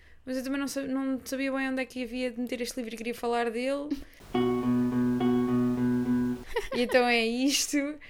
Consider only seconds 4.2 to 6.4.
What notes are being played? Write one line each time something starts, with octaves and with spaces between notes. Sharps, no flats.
B2 F#4
B2
B2
B2 F#4
B2
B2
B2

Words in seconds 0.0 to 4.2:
mas eu também não, sa- não sabia bem onde é que havia de meter este livro e queria falar dele.